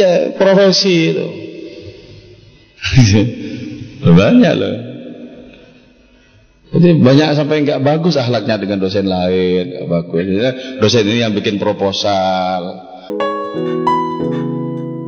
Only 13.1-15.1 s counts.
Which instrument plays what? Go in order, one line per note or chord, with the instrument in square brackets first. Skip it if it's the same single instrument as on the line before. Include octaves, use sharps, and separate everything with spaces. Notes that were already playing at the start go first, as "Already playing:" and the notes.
Already playing: [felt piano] G#3 D#4 B4
[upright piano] C#5
[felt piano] E3 B3 F#4
[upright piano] B5
[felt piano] C#3 E3 B3 E4 B4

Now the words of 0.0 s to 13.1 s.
profesi itu. Banyak loh. Jadi banyak sampai nggak bagus ahlaknya dengan dosen lain nggak bagus. Dosen ini yang bikin proposal